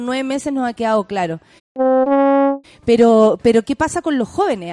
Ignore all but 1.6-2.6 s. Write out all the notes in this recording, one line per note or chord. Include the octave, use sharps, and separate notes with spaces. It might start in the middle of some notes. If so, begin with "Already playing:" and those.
C4
C#4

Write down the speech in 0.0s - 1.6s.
nueve meses nos ha quedado claro.